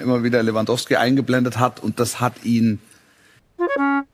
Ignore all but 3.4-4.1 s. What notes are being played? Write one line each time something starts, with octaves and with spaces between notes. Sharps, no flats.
F4
C#5
C#4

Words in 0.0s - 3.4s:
immer wieder Lewandowski Lewandowski eingeblendet hat und das hat ihn